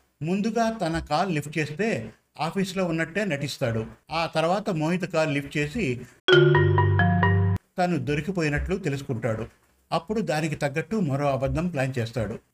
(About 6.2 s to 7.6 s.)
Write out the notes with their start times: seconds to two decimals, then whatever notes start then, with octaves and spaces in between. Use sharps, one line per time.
6.28 F#4
6.32 D3 F4
6.55 G2
6.78 G2
6.99 F3
7.22 G2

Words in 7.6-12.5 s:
తను దొరికిపోయినట్లు తెలుసుకుంటాడు. అప్పుడు దానికి తగ్గట్టు మరో అబద్ధం ప్లాన్ చేస్తాడు.